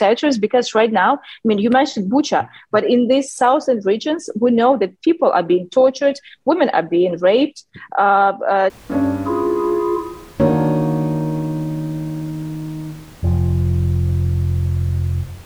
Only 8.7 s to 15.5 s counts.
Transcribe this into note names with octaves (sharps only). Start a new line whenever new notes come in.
G2 C#4 D4
E4 F4 G#4
D#3 A#3 D4 F#4 C#5
F1 F3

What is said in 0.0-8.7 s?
territories because right now, I mean, you mentioned Bucha, but in these southern regions, we know that people are being tortured, women are being raped, uh, uh,